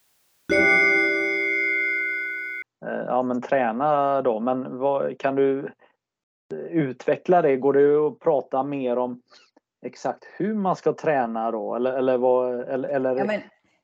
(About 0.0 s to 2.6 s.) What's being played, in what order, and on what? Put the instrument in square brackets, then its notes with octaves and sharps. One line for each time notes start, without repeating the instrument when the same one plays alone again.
[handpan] E4 G4 D5 [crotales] F#6 C7 C#7